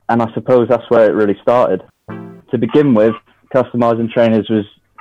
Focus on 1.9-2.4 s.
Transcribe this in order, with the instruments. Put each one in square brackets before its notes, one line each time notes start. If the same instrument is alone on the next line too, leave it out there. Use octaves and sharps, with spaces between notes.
[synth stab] A2 F3 A3 E4 G4